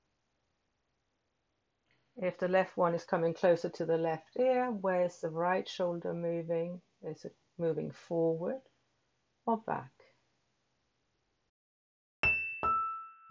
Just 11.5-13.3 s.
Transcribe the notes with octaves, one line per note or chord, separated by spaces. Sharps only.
E7
E6